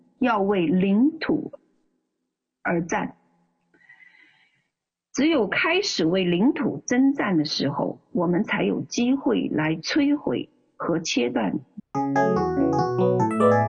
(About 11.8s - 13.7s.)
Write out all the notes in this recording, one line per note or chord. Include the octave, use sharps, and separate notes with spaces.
C#3 G#4
F#3 A3 G#4
E2 F#4
C#3 E3
G#4
B2 F#4
F#3 B3
A2 A4
E5
G#3 B3 D5
G#4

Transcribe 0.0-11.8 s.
要为领土而战。只有开始为领土征战的时候，我们才有机会来摧毁和切断